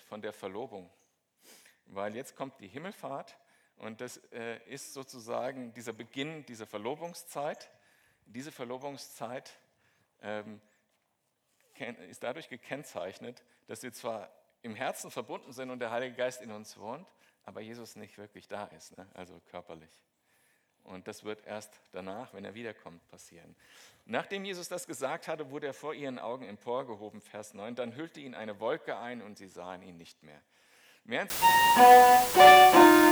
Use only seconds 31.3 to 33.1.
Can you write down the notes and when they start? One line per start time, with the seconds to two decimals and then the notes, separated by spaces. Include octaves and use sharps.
31.42 A#5
31.75 B3 B4
32.34 F#4 D5
32.72 D#4 F4